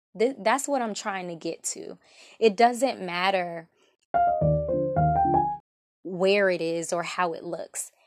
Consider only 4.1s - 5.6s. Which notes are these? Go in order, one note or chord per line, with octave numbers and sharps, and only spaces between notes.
F5
D#5
D#2 D5
D3 F3 C5
D#2 F5
G5
D3 F3
G#5